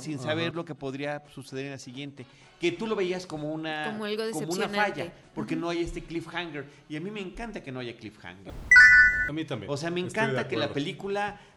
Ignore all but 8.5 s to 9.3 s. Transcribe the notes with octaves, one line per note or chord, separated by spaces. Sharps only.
F#6 A6 B6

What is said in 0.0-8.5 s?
Sin saber lo que podría suceder en la siguiente. Que tú lo veías como una, Como algo una decepcionante. falla, porque no hay este cliffhanger. Y a mí me encanta que no haya cliffhanger.